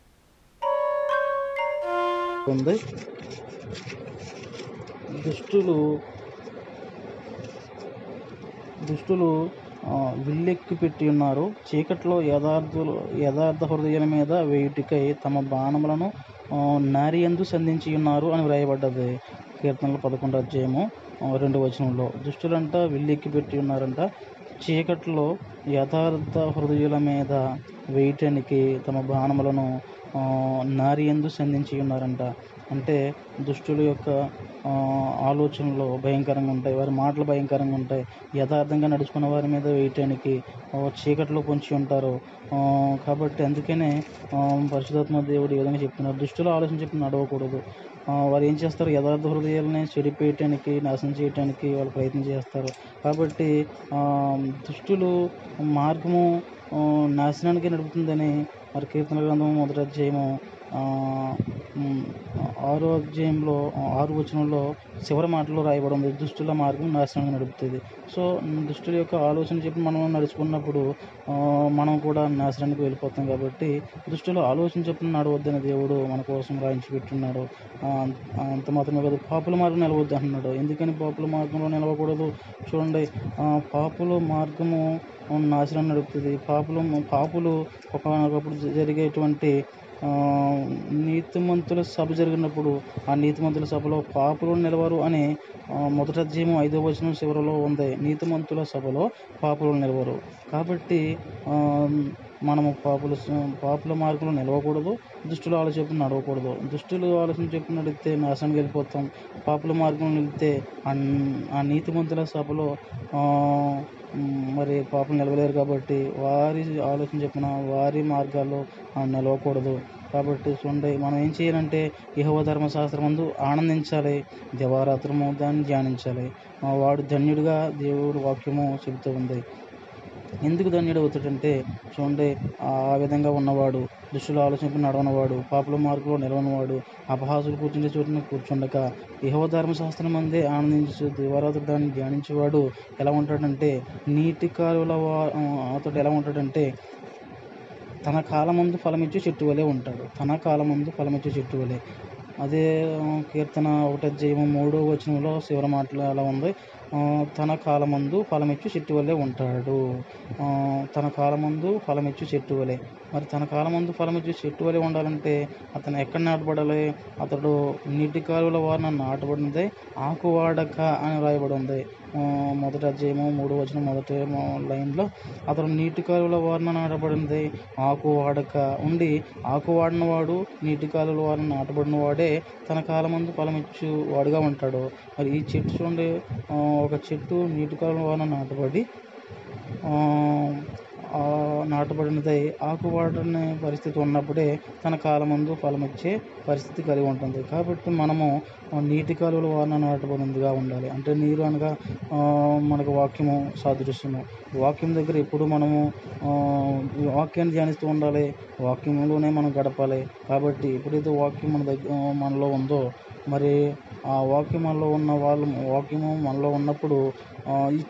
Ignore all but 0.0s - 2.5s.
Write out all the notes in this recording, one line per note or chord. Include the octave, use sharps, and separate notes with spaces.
C#5 D5 A#5 B5
C6 C#6 G6
D5 A#5 C7
F4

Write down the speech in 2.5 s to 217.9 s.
ఉంది? దుష్టులు దుష్టులు విల్లెక్కి పెట్టి ఉన్నారు. చీకట్లో యథార్థులు యథార్థ హృదయాల మీద వేయుటికై తమ బాణములను ఆ, నారియందు సంధించి ఉన్నారు అని వ్రాయబడ్డది. కీర్తనలు పదకొండు అధ్యాయము రెండు వచనంలో దుష్టులంట విల్లెక్కి పెట్టి ఉన్నారంట. చీకట్లో యథార్థ హృదయుల మీద వేయటానికి తమ బాణములను నారియందు సంధించి ఉన్నారంట. అంటే దుష్టుల యొక్క ఆలోచనలు భయంకరంగా ఉంటాయి వారి మాటలు భయంకరంగా ఉంటాయి. యథార్థంగా నడుచుకున్న వారి మీద వేయటానికి చీకట్లో పొంచి ఉంటారు. కాబట్టి అందుకనే పరిశుధాత్మ దేవుడు ఈ విధంగా చెప్తున్నారు. దుష్టుల ఆలోచన చెప్పి నడవకూడదు. వారు ఏం చేస్తారు? యథార్థ హృదయాలని చెడిపేయటానికి నాశనం చేయటానికి వాళ్ళు ప్రయత్నం చేస్తారు. కాబట్టి దుష్టులు మార్గము నాశనానికి నడుపుతుందని మరి కీర్తన గ్రంథం మొదటి అధ్యాయము ఆరో అధ్యాయంలో ఆరు వచనంలో చివరి మాటలో రాయబడి ఉంది దుష్టుల మార్గం నాశనానికి నడుపుతుంది. సో ఉమ్, దుష్టుల యొక్క ఆలోచన చెప్పి మనం నడుచుకున్నప్పుడు మనం కూడా నాశనానికి వెళ్ళిపోతాం కాబట్టి దుష్టులు ఆలోచన చెప్పిన నడవద్దని దేవుడు మన కోసం రాయించి పెట్టున్నాడు. అంత మాత్రమే కాదు పాపుల మార్గం నిలవద్దు అంటున్నాడు. ఎందుకని పాపుల మార్గంలో నిలవకూడదు? చూడండి పాపుల మార్గము నాశనం నడుపుతుంది. పాపులు పాపులు ఒకనొకప్పుడు జరిగేటువంటి నీతిమంతుల సభ జరిగినప్పుడు ఆ నీతిమంతుల సభలో పాపులు నిలవరు అని మొదట మొదటి అధ్యాయం ఐదో వచనం చివరిలో ఉంది. నీతిమంతుల సభలో పాపులు నిలవరు. కాబట్టి మనము పాపుల పాపుల మార్గంలో నిలవకూడదు దుష్టుల ఆలోచన నడవకూడదు. దుష్టులు ఆలోచన చెప్పి నడిస్తే నాశనం వెళ్ళిపోతాం. పాపుల మార్గంలో నిలితే ఆ- నీతిమంతుల సభలో మరి పాపం నిలవలేరు కాబట్టి వారి ఆలోచన చెప్పిన వారి మార్గాల్లో మనం నిలవకూడదు. కాబట్టి చూడండి మనం ఏం చేయాలంటే యహోవ ధర్మశాస్త్రం ముందు ఆనందించాలి దివారాత్రము దాన్ని ధ్యానించాలి. వాడు ధన్యుడిగా దేవుడు వాక్యము చెబుతూ ఉంది. ఎందుకు ధన్యుడు అవుతాడంటే చూడండి ఆ విధంగా ఉన్నవాడు దుష్టుల ఆలోచన నడవనవాడు పాపుల మార్గంలో నిలవనవాడు అపహాసులు కూర్చుండే చోటున కూర్చుండక యహోవ ధర్మశాస్త్రం అందే ఆనందించు దివారాత్రుడు దాన్ని ధ్యానించేవాడు ఎలా ఉంటాడంటే నీటి కాలువల వా- అతడు ఎలా ఉంటాడంటే తన కాలం ముందు ఫలమిచ్చే చెట్టు వలె ఉంటాడు. తన కాలం ముందు ఫలమిచ్చే చెట్టు వలె. అదే కీర్తన ఒకటి జీవం మూడో వచనంలో శివర మాటలు అలా ఉంది. తన కాలమందు ఫలమిచ్చు చెట్టు వలె ఉంటాడు. తన కాలమందు ఫలమిచ్చు చెట్టు వలె. మరి తన కాలమందు ఫలమిచ్చు చెట్టు వలె ఉండాలంటే అతను ఎక్కడ నాటబడాలి? అతడు నీటి కాలువల వారిన నాటబడింది ఆకు వాడక అని రాయబడి ఉంది మొదటి అధ్యాయము మూడు వచ్చిన మొదటి లైన్లో అతడు నీటి కాలువల వారిన నాటబడింది ఆకు వాడక. ఉండి ఆకు వాడిన వాడు నీటి కాలువల వారిన నాటబడిన వాడే తన కాలమందు ఫలమిచ్చు వాడుగా ఉంటాడు. మరి ఈ చెట్టు చూడండి ఒక చెట్టు నీటి కాలువల నాటబడి నాటబడినదై ఆకువాడని పరిస్థితి ఉన్నప్పుడే తన కాలమందు ఫలమిచ్చే పరిస్థితి కలిగి ఉంటుంది. కాబట్టి మనము నీటి కాలువల వాన నాటబడినదిగా ఉండాలి. అంటే నీరు అనగా మనకు వాక్యము సాదృశ్యము. వాక్యం దగ్గర ఎప్పుడు మనము వాక్యాన్ని ధ్యానిస్తూ ఉండాలి. వాక్యంలోనే మనం గడపాలి. కాబట్టి ఎప్పుడైతే వాక్యం మన దగ్గర మనలో ఉందో మరి ఆ వాక్యం ఉన్న వాళ్ళు వాక్యము మనలో ఉన్నప్పుడు ఈ